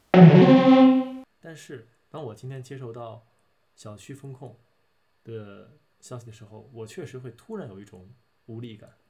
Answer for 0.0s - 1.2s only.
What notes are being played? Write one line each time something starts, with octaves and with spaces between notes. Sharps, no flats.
F#3
E3
D3
F#3
C4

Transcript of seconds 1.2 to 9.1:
但是当我今天接受到小区风控的消息的时候，我确实会突然有一种无力感，